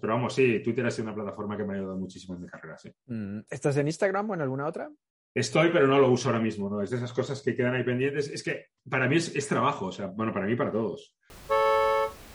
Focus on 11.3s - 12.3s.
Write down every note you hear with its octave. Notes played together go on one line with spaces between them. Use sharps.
A4 C#5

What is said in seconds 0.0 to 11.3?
Pero vamos, sí, Twitter ha sido una plataforma que me ha ayudado muchísimo en mi carrera, sí. Mm, ¿Estás en Instagram o en alguna otra? Estoy, pero no lo uso ahora mismo, ¿no? Es de esas cosas que quedan ahí pendientes. Es que para mí es, es trabajo, o sea, bueno, para mí y para todos.